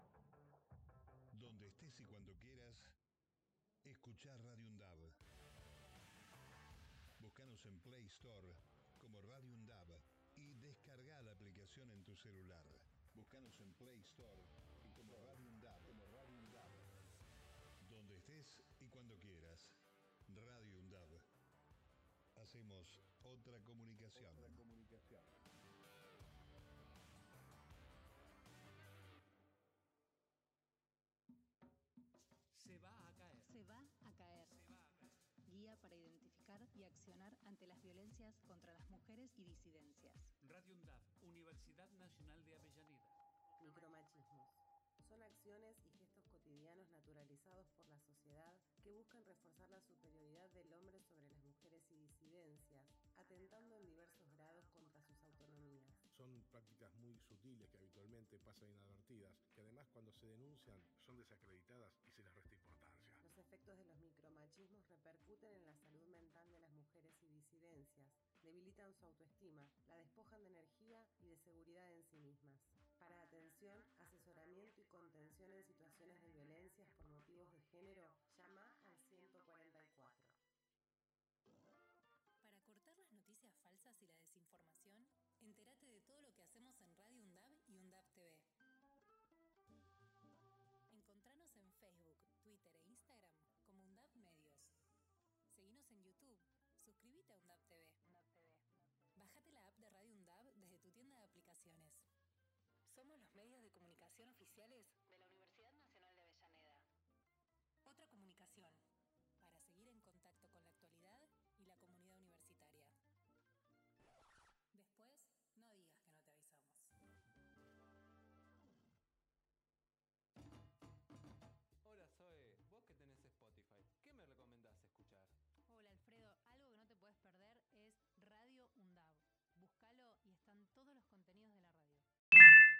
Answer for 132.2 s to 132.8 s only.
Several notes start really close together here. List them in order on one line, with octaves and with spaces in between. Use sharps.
E7 C7 A6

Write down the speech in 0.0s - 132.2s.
Donde estés y cuando quieras, escuchar Radio UNDAB. Búscanos en Play Store como Radio UNDAB y descarga la aplicación en tu celular. Búscanos en Play Store y como Radio UNDAB, como Radio UNDAB. Donde estés y cuando quieras. Radio UNDAB. Hacemos otra comunicación. Otra comunicación. Guía para identificar y accionar ante las violencias contra las mujeres y disidencias. Radio UNDAB, Universidad Nacional de Avellaneda. Micromachismos. Son acciones y gestos cotidianos naturalizados por la sociedad que buscan reforzar la superioridad del hombre sobre las mujeres y disidencias, atentando en diversos grados contra sus autonomías. Son prácticas muy sutiles que habitualmente pasan inadvertidas, que además cuando se denuncian son desacreditadas y se les resta importancia. Los efectos de los micromachismos repercuten en la salud mental de las mujeres y disidencias, debilitan su autoestima, la despojan de energía y de seguridad en sí mismas. Para atención, asesoramiento y contención en situaciones de violencias por motivos de género, llama al 144. Para cortar las noticias falsas y la desinformación, entérate de todo lo que hacemos en Radio UNDAB y UNDAB TV. Encontranos en Facebook, Twitter e Instagram en YouTube, suscríbete a UNDAB TV. Bájate la app de Radio UNDAB desde tu tienda de aplicaciones. Somos los medios de comunicación oficiales Y están todos los contenidos de la radio.